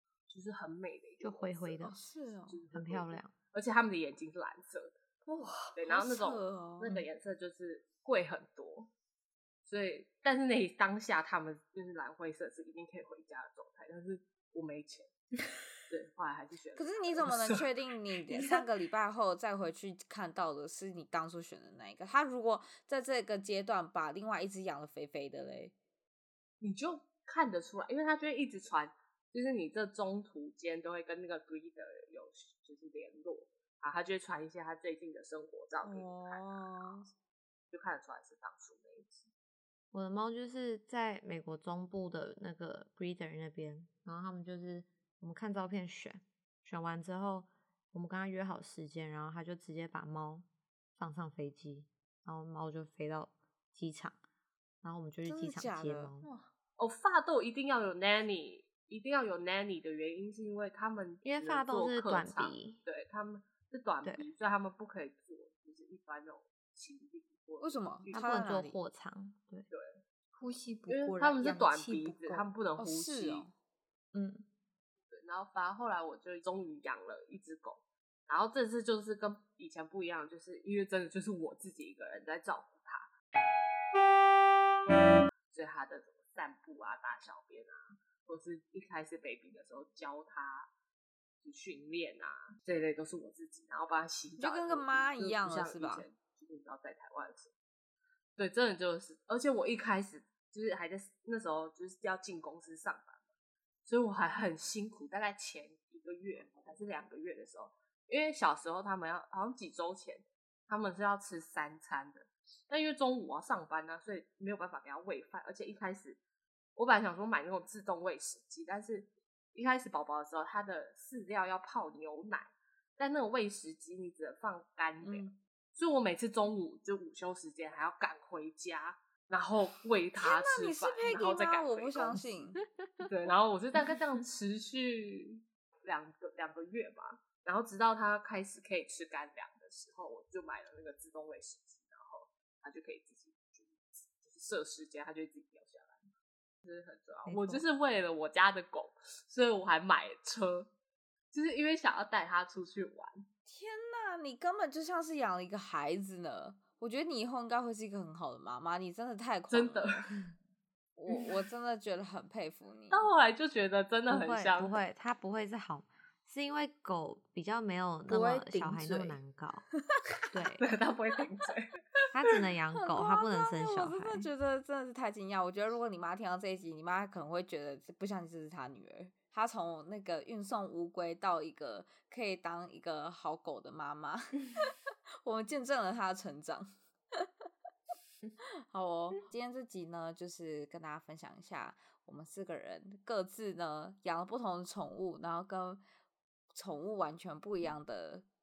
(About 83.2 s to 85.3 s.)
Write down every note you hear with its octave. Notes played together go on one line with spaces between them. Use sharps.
E5 F#5 G#5
G4
F2 G3 C#4 E4